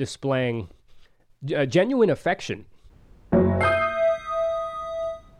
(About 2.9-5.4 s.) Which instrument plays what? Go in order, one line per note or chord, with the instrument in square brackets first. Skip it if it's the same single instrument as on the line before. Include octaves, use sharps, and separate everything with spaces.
[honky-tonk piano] F#1 F#3
[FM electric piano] E5 D#6 [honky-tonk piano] G6 C7